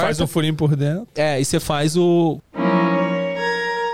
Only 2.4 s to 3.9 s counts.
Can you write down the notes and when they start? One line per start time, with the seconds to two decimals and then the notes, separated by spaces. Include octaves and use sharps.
2.54 F3 F#3 A#3 C#4 D#4 E4
2.93 C#5
3.37 A#4 A#5 G#6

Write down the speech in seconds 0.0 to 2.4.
faz um furinho por dentro. É, e você faz o.